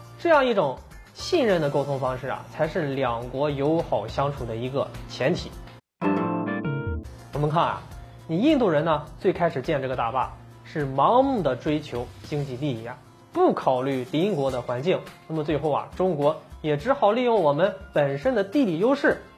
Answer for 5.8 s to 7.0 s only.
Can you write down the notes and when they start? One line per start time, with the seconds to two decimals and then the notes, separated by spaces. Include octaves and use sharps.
6.01 G2 F3 D4 E4 C5 A5
6.16 A2 C4
6.46 G3 A#3 D5
6.65 C#3 A#4
6.87 D#2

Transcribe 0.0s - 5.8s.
这样一种信任的沟通方式啊，才是两国友好相处的一个前提。